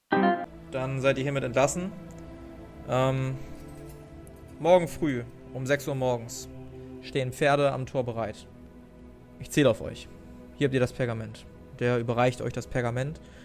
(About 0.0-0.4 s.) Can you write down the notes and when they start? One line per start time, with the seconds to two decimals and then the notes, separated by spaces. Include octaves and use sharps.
0.12 G3 C4 D#4 G4
0.23 F4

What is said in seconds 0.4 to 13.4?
Dann seid ihr hiermit entlassen. Ähm, morgen früh, um 6 Uhr morgens, stehen Pferde am Tor bereit. Ich zähle auf euch. hier habt ihr das Pergament. Der überreicht euch das Pergament.